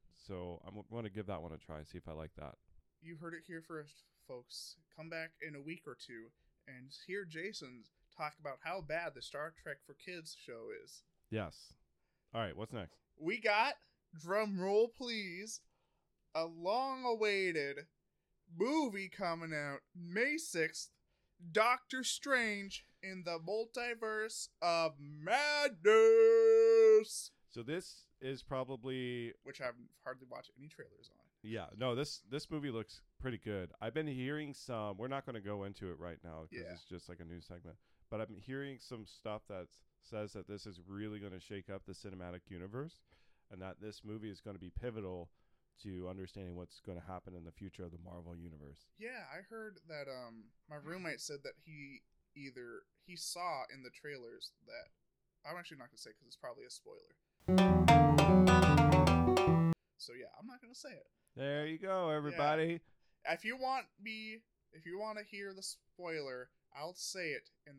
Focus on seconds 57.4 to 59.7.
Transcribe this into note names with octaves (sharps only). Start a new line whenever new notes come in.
F#3
G3
E2
D3 A#3
E2
G3
F#3
E2 G3 B3
G3 B3
D3
A#3
E2 F#3
G3 B3
F#4
G3
E3